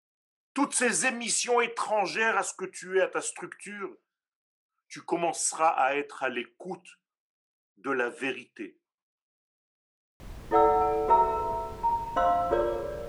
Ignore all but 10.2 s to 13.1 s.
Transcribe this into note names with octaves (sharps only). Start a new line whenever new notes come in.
E4 A4 D5 F#5 G5 E6
G#5
F#4 G#4 B4 E5 A#5 E6
A#5
D4 C5 D#5 F5 C6 E6
F4 G#4 A#4 C#5 D5 D6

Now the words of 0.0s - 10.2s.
toutes ces émissions étrangères à ce que tu es, à ta structure, tu commenceras à être à l'écoute de la vérité.